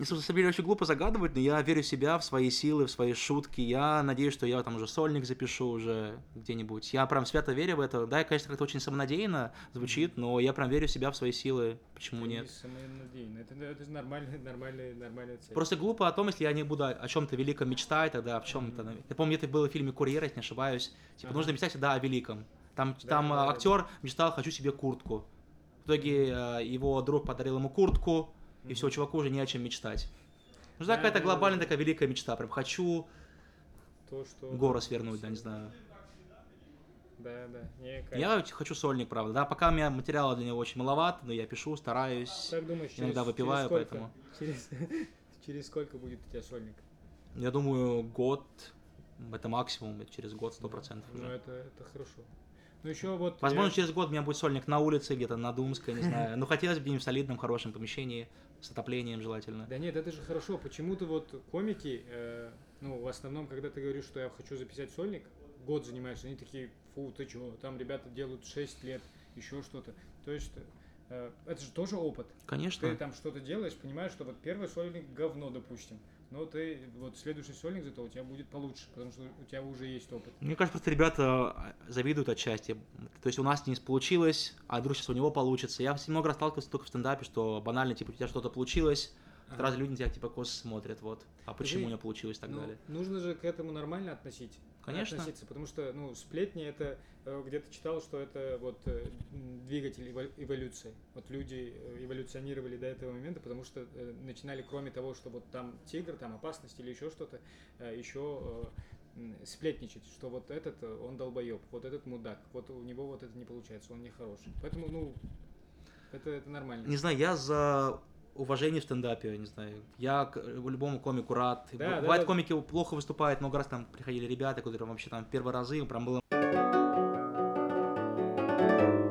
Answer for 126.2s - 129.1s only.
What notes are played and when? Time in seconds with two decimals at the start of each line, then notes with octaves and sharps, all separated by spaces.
126.32 D3 D5
126.42 C#5
126.52 F#3 B3 C#5
126.72 D3 F#4
126.93 F#3 B3
127.14 B2
127.34 F#3 B3
127.55 B2 D4
127.69 D4
127.75 F#3 B3
127.83 D4
127.96 A2 D4
128.17 F#3 A3
128.37 A2 C#4
128.49 D4
128.58 F#3 A3 E4
128.69 D5
128.78 G#2 E5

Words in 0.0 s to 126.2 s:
На самом деле, очень глупо загадывать, но я верю в себя, в свои силы, в свои шутки. Я надеюсь, что я там уже сольник запишу уже где-нибудь. Я прям свято верю в это. Да, конечно, как-то очень самонадеянно звучит, но я прям верю в себя, в свои силы. Почему Ты нет? не самонадеянный. Это, это нормальная, нормальная, нормальная цель. Просто глупо о том, если я не буду о чем-то великом мечтать, тогда о чем-то. Я помню, это было в фильме «Курьер», если не ошибаюсь. Типа, Ага. нужно мечтать всегда о великом. Там, Да, там да, а, да, актер мечтал «хочу себе куртку». В итоге э, его друг подарил ему куртку, и все, чуваку уже не о чем мечтать. Нужна какая-то глобальная такая великая мечта. Прям хочу То, что... горы свернуть, да, не знаю. Да, да. Не, кайф. Я хочу сольник, правда. Да, пока у меня материала для него очень маловато, но я пишу, стараюсь. Как думаешь, через, иногда выпиваю, через сколько, поэтому- Через, через сколько будет у тебя сольник? Я думаю, год, это максимум, через год сто процентов Ну, это, это хорошо. Ну, еще вот... Возможно, я- через год у меня будет сольник на улице, где-то на Думской, не знаю. Но хотелось бы где-нибудь в солидном, хорошем помещении, с отоплением желательно. Да нет, это же хорошо. Почему-то вот комики, э, ну, в основном, когда ты говоришь, что я хочу записать сольник, год занимаешься, они такие, фу, ты чего, там ребята делают 6 лет, еще что-то. То есть, э, это же тоже опыт. Конечно. Ты там что-то делаешь, понимаешь, что вот первый сольник говно, допустим. Но ты, вот следующий сольник зато у тебя будет получше, потому что у тебя уже есть опыт. Мне кажется, просто ребята завидуют отчасти. То есть у нас не получилось, а вдруг сейчас у него получится. Я много раз сталкивался только в стендапе, что банально, типа, у тебя что-то получилось, Ага. сразу люди на тебя типа косо смотрят, вот. А почему Ты- у меня получилось и так Ну, далее. Нужно же к этому нормально относить. Конечно. Относиться, потому что, ну, сплетни это э, где-то читал, что это вот э, двигатель эво- эволюции. Вот люди э, эволюционировали до этого момента, потому что начинали, кроме того, что вот там тигр, там опасность или еще что-то, еще сплетничать, что вот этот он долбоеб, вот этот мудак, вот у него вот это не получается, он нехороший. Поэтому, ну, это, это нормально. Не знаю, я за уважение в стендапе, не знаю. Я к любому комику рад. Да, да, Бывает, да. комики плохо выступают, много раз там приходили ребята, которые вообще там первые разы, прям было